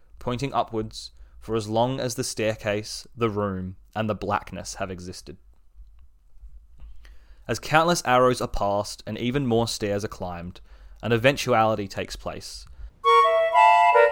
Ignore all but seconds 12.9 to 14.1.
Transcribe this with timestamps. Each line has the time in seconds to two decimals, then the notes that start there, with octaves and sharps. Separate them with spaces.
13.05 A#4 C#6
13.23 E5
13.54 F5 A5 B5
13.95 A#4 B4 D5